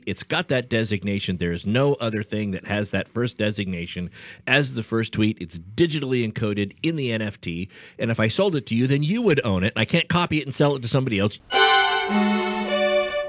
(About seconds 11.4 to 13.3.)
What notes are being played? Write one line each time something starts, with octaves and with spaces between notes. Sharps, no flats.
G4 A4 F#5 G5 C6 F#6
G#3 F#4 A4
F#4 D5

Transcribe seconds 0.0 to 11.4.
It's got that designation. There's no other thing that has that first designation as the first tweet. It's digitally encoded in the NFT. And if I sold it to you, then you would own it. I can't copy it and sell it to somebody else.